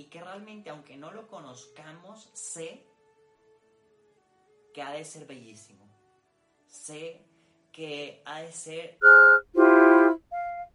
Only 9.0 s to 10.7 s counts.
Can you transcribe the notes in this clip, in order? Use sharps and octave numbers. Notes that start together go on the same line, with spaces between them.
G#4 C5 F6 F#6
E4 F4 G4 C5
F5